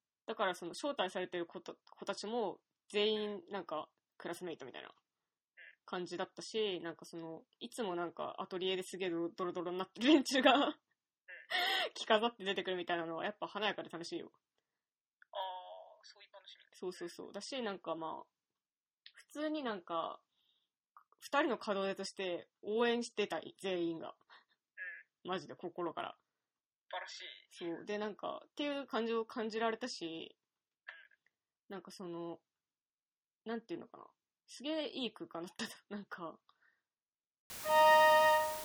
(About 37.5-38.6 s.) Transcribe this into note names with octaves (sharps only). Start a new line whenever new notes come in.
D#5 A#5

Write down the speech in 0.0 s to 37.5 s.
だからその招待されてる子と子たちも全員なんかクラスメイトみたいな感じだったし、なんかその、いつもなんかアトリエですげえドロドロになってる連中が着飾って出てくるみたいなのはやっぱ華やかで楽しいよ。ああ、そういう楽しみ。そうそうそう。だし、なんかまあ、普通になんか、二人の門出として応援してた全員が。マジで心から。素晴らしい。そう。で、なんか、っていう感情を感じられたし、なんかその、なんていうのかな。すげえいい空間だった。なんか、まあ、